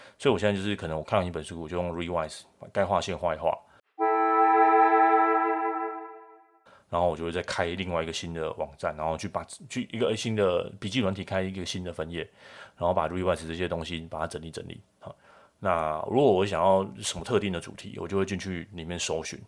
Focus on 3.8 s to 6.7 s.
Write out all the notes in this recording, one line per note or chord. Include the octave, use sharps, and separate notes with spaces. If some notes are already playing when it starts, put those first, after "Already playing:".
E4 A4 G5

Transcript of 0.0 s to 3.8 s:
所以我现在就是可能我看完一本书，我就用 Rewind 把该划线画一画，